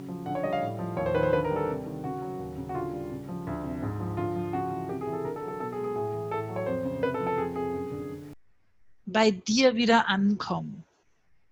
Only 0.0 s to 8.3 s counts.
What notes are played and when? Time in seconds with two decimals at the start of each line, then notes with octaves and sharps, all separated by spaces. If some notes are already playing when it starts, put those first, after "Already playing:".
Already playing: C#3 F#3
0.09 F3
0.26 D3 F#5
0.35 C#5
0.44 G3 D#5
0.53 F5
0.62 A2
0.79 F3
0.97 D#2 C#5
1.06 C5
1.15 D#3 B4
1.23 C5
1.33 D3 B4
1.44 A#4
1.51 G3
1.56 A4
1.68 C3
1.86 D#3
2.04 C#3 F#4
2.22 F#3
2.39 D#2
2.57 C#3
2.69 F#4
2.75 D3 F4
2.92 G3
3.11 C#3
3.29 F3
3.47 D2
3.64 C3
3.82 G#2
4.00 F3
4.17 D3 F4
4.36 F3
4.53 C#3 F#4
4.71 E3
4.89 C3 G4
5.01 G#4
5.07 E3
5.13 A4
5.24 D3 A#4
5.36 A4
5.42 F#3
5.48 A4
5.60 B2 A4
5.72 G#4
5.78 G#3
5.84 G#4
5.95 A2 G#4
6.14 E3
6.31 A2 A4
6.49 F#3
6.56 C#5
6.66 F2 C5
6.85 C#3
7.03 C3 B4
7.14 A4
7.20 F3
7.27 A4
7.38 F2 G#4
7.55 C3 G#4
7.74 F#2
7.92 D3
8.09 D3